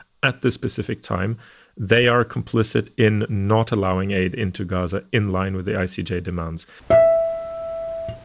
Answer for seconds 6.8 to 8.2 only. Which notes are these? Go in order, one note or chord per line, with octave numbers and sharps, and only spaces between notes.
E5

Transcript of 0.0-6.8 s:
at this specific time, they are complicit in not allowing aid into Gaza in line with the ICJ demands.